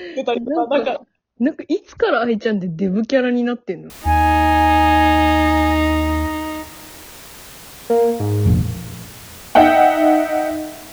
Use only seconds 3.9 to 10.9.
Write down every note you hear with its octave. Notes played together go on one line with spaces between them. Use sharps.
D#2 D#4 G#5
A#3
G#2
F1 A#1
D#4 E5 F#5 G5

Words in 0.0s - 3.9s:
出たりとか、なんか、なんか、いつから愛ちゃんってデブキャラになってんの？